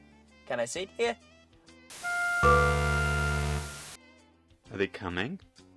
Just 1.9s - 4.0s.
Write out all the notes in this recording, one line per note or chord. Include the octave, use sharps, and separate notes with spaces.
F5
D2 B4 D6